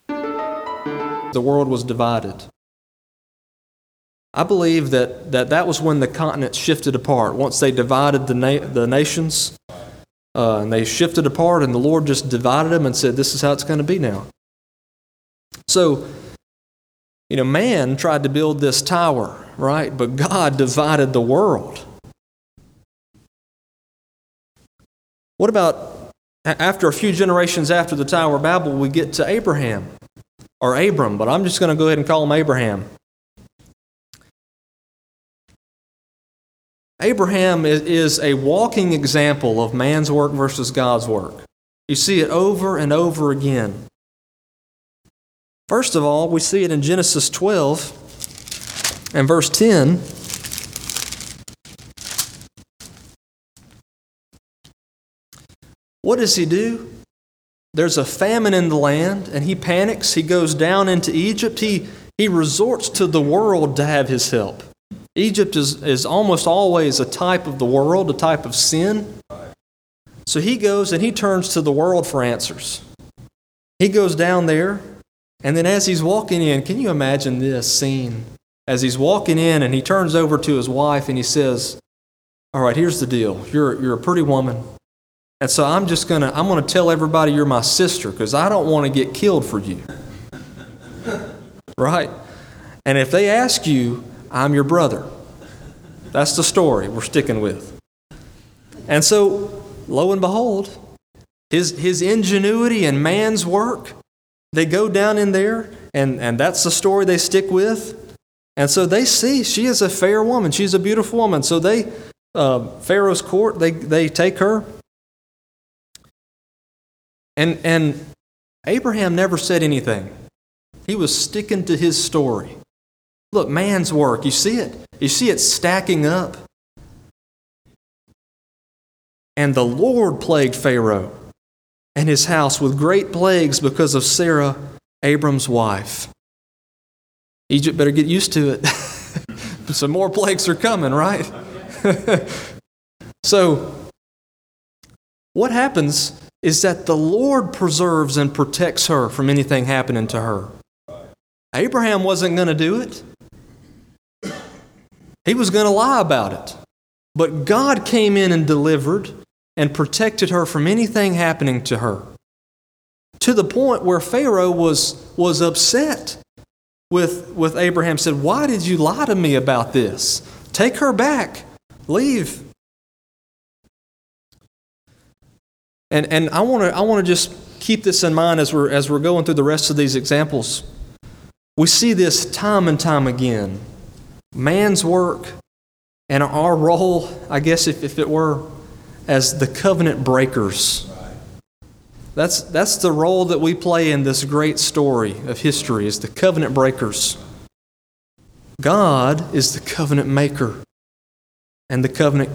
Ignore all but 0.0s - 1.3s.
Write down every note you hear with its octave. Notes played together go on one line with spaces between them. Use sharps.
D4
A4
D#5
B5
D3
A4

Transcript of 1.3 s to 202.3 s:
the world was divided. I believe that, that that was when the continents shifted apart. Once they divided the, na- the nations, uh, and they shifted apart, and the Lord just divided them and said, This is how it's going to be now. So, you know, man tried to build this tower, right? But God divided the world. What about after a few generations after the Tower of Babel, we get to Abraham or Abram, but I'm just going to go ahead and call him Abraham. Abraham is a walking example of man's work versus God's work. You see it over and over again. First of all, we see it in Genesis 12 and verse 10. What does he do? There's a famine in the land, and he panics. He goes down into Egypt. He, he resorts to the world to have his help. Egypt is, is almost always a type of the world, a type of sin. So he goes and he turns to the world for answers. He goes down there, and then as he's walking in, can you imagine this scene? As he's walking in, and he turns over to his wife and he says, All right, here's the deal. You're, you're a pretty woman. And so I'm just going to I'm going to tell everybody you're my sister because I don't want to get killed for you. right? And if they ask you, I'm your brother. That's the story we're sticking with. And so, lo and behold, his, his ingenuity and man's work, they go down in there, and, and that's the story they stick with. And so they see she is a fair woman. She's a beautiful woman. So they, uh, Pharaoh's court, they, they take her. And, and Abraham never said anything. He was sticking to his story. Look, man's work. You see it? You see it stacking up? And the Lord plagued Pharaoh and his house with great plagues because of Sarah, Abram's wife. Egypt better get used to it. Some more plagues are coming, right? so, what happens is that the Lord preserves and protects her from anything happening to her. Abraham wasn't going to do it, he was going to lie about it. But God came in and delivered and protected her from anything happening to her. To the point where Pharaoh was, was upset with, with Abraham, said, Why did you lie to me about this? Take her back. Leave. And, and I want to I wanna just keep this in mind as we're, as we're going through the rest of these examples. We see this time and time again. Man's work and our role, I guess, if, if it were, as the covenant breakers. That's, that's the role that we play in this great story of history, is the covenant breakers. God is the covenant maker and the covenant